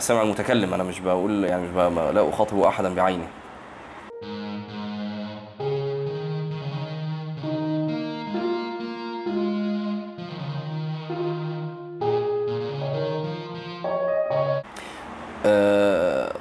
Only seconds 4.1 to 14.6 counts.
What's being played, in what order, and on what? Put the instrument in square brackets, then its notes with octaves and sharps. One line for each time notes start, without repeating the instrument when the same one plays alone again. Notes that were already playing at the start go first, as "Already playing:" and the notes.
Already playing: [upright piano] A#4
[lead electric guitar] G#2
G#2
[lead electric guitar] C#3 [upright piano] G#4
[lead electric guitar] D#3
D#3
C#3
D#3
C#3
[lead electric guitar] D#3 [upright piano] D#4
[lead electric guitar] A#3
G#3
[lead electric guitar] A#3 [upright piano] F4
[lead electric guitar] A#3
[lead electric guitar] G#3 [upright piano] F4
[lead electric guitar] F3
D#3
C#3
D#3
[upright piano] F4
[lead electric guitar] A#2 [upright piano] G#4
[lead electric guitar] A#2
A#2
C#3
[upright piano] C#5
[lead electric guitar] D#3 [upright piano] A#4
[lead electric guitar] F3
F3
[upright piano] C#5
D#5
D#5
[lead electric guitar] C#3 [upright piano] C#5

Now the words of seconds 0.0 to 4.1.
السمع المتكلم أنا مش بقول يعني مش بقى لا أخاطب أحدا بعينه